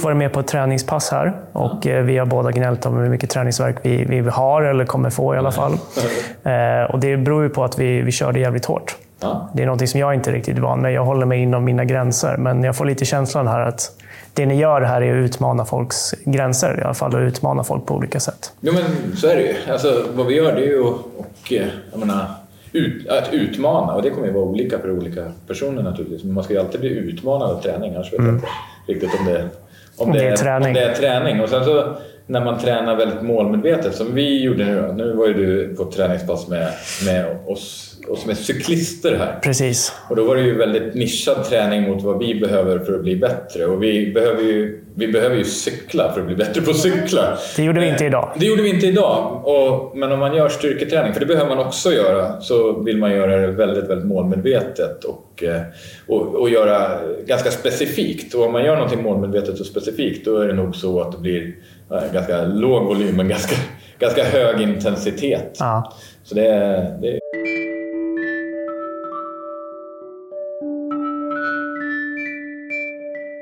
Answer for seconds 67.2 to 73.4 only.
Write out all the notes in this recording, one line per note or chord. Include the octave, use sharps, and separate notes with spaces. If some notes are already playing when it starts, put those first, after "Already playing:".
Already playing: A4 D5
E4 B6
D7
B6
D5
E4
A6
D5 B6
D5
E6
F#4
E6
D5 D6
D5
F#4
F#4
D5
D4
D4 E6
D5
E6
F#6
D4
B6
D4 A6
D5
D7
B6
D4
D5 D7
D5
B6